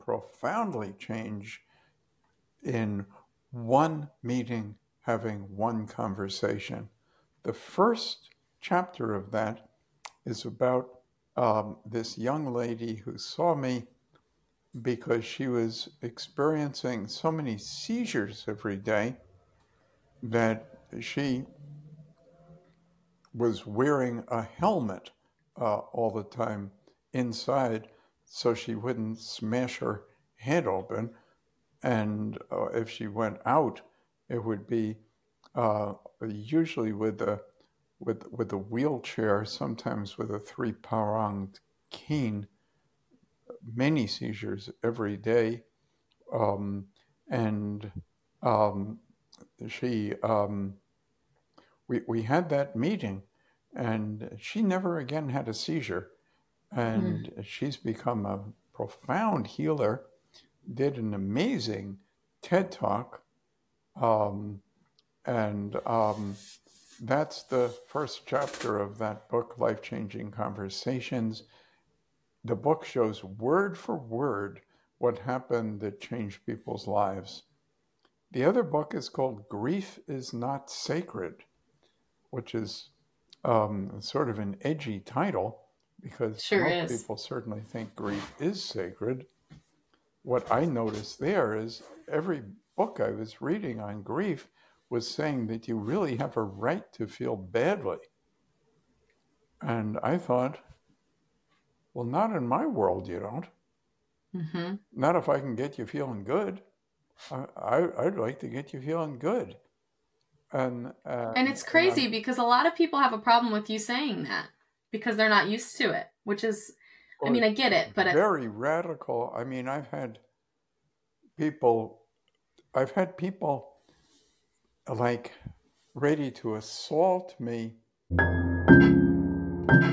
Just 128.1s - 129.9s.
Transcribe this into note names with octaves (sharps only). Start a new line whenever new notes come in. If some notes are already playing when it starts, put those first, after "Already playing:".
Already playing: F2 E3
G#6
C#2 C#3 F3 G6
C#3 F3 G6